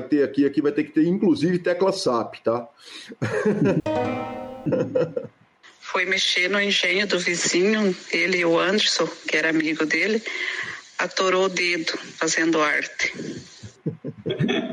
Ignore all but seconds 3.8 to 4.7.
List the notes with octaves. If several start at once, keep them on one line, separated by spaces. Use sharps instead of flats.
D#4
B3
C4